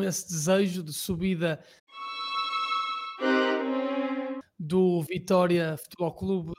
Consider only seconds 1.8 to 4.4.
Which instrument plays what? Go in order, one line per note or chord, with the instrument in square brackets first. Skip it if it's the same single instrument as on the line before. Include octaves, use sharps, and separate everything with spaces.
[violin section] C#6 E6
C4 D#4 G4 A#4 F#6
C4 C#4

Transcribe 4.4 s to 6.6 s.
do Vitória Futebol Clube